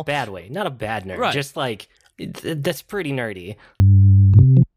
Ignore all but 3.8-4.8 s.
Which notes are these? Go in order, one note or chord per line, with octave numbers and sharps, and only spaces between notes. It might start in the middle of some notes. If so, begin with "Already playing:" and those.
Already playing: G2
A2
C3
F3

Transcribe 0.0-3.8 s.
a bad way. Not a bad nerd. Right. Just like that's pretty nerdy.